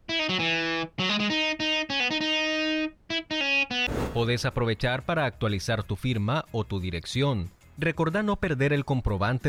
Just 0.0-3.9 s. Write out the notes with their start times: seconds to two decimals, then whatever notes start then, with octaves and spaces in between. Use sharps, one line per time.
0.09 E4
0.19 D#4
0.29 F#3
0.39 E3
0.99 F#3
1.09 G#3
1.20 G#3
1.30 D#4
1.60 D#4
1.90 C#4
2.00 B3
2.11 D#4
2.21 D#4
3.10 E4
3.31 D#4
3.41 C#4
3.71 B3